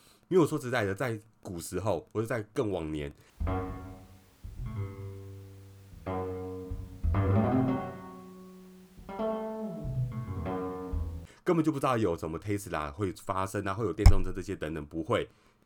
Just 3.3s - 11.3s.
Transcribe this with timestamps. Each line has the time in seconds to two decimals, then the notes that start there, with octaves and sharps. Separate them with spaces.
3.40 E2
3.47 F#2
3.68 G2
4.44 G2
4.58 B2
4.66 A2
4.76 G2
5.92 E2
6.06 F#2
6.70 F#2
7.03 E2
7.14 G2
7.25 F#2
7.30 G2
7.35 A2
7.43 B2
7.51 C3
7.60 E3
7.68 F#3
8.97 F#3
9.09 G3
9.19 A3
9.73 D3
9.84 C3
9.95 B2
10.11 A2
10.27 F#2
10.36 E2
10.45 F#2
10.92 E2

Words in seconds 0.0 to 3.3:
因为我说实在的，在古时候或者在更往年，